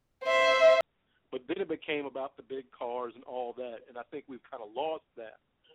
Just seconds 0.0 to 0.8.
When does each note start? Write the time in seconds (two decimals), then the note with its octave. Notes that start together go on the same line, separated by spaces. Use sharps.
0.24 C5 E5